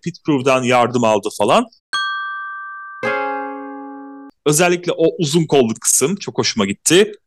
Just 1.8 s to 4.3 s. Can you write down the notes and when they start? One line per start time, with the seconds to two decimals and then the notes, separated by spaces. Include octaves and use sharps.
1.93 D6 G6
3.03 C#4 G#4 C5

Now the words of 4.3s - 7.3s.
Özellikle o uzun kollu kısım çok hoşuma gitti.